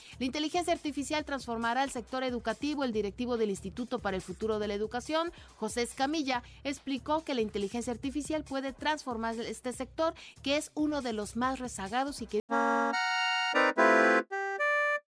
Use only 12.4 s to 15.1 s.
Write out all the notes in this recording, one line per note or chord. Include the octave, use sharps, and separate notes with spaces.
A#3 C#4
F#5 A#5 F6
C4 D#4 A#4 B4 D5 A#5
A3 C4 E4 F4 G4 B4
G4
D5